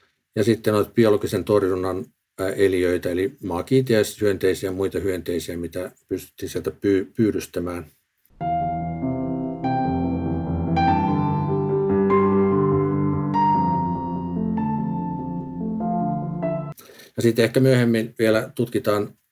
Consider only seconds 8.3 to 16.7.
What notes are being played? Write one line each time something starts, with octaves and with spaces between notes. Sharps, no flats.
E2 F5
E2
E3
C3
E3
E3
C3 G5
F1
E3
E2
F1
E3
G5
G2 A5
D3
D3
G3
G3
G2
G3 C6
G3
D3
G2
D3
G2
D3 A#5
F2
F2
F2
F2
A3
D3 A5
F2
D3
F2
F2
A3
F3 F5
D3
F3
D3 E5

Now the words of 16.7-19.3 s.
Ja sitten ehkä myöhemmin vielä tutkitaan